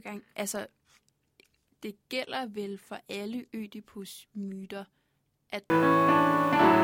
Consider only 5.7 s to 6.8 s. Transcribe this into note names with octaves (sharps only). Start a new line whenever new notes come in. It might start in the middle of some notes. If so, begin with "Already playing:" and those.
Already playing: A2 E3 B4
C#4
D4
D4
A2 F#3 E4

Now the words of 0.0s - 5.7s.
gang, altså det gælder vel for alle Ødipus-myter, at